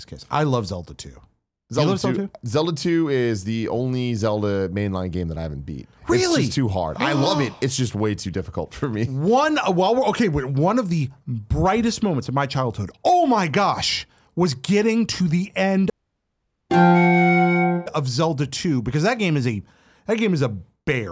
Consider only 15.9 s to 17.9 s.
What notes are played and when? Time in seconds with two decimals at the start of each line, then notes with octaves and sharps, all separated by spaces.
16.71 F3 F4 G5
16.94 F#5